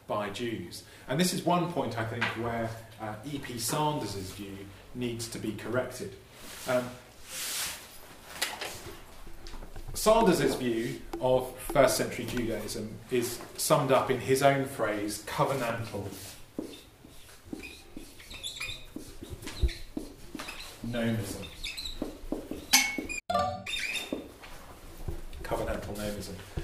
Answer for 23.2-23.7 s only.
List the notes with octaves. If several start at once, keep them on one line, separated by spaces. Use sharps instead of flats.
D5 F5 F#5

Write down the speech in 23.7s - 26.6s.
Covenantal nomism.